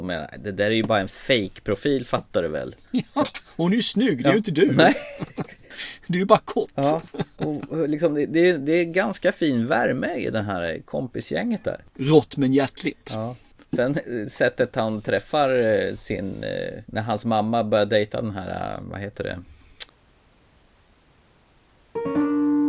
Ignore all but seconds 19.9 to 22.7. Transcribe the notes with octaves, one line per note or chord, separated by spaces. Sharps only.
A#4
C#4
D4